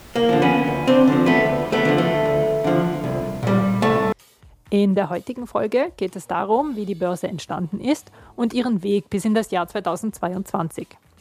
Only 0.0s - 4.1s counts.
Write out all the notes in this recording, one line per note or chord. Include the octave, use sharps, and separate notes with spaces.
A#3
D3 F3
B3 C#4
D2
C4 D4
D3 F3
A3 B3
D2
A3 B3
D3 F3
A3
D2
D3 F3
C2
A#2 G3
C2 A3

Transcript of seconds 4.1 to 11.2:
In der heutigen Folge geht es darum, wie die Börse entstanden ist und ihren Weg bis in das Jahr 2022.